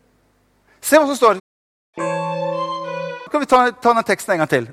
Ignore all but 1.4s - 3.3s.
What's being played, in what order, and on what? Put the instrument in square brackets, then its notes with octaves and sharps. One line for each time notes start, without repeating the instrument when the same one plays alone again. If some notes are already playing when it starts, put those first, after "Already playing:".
[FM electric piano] E3 C5 C#5 [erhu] A5
[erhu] C6
B4